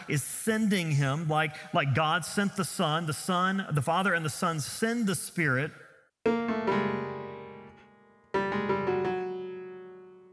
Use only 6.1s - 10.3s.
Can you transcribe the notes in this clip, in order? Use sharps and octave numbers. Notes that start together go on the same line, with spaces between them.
A#3
A3
G3
G#3
G3
G#3
G3
F#3
F#3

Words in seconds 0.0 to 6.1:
is sending him like, like God sent the Son. The Son, the Father and the Son send the Spirit,